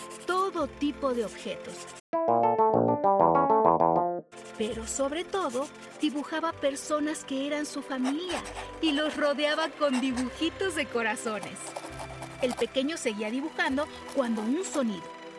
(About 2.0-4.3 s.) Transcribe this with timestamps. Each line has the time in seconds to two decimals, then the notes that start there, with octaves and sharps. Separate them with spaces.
2.13 E4
2.28 A#2
2.43 A4
2.59 A3
2.74 A#1
2.88 D4
3.04 G3
3.20 E2
3.35 C#4
3.50 A3
3.65 E2
3.80 E2
3.96 F3